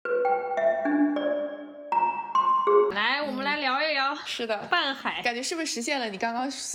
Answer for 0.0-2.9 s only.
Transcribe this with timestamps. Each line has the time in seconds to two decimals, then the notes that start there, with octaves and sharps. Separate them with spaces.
0.05 B4
0.25 G5
0.57 E5
0.85 D4
1.16 D5
1.92 A#5
2.35 C6
2.67 G#4